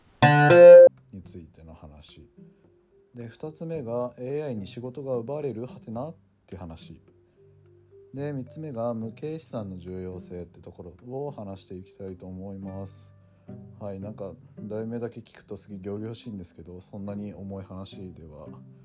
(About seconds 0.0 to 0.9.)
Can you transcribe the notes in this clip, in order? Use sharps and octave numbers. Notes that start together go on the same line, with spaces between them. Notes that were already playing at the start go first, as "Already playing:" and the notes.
D3
F3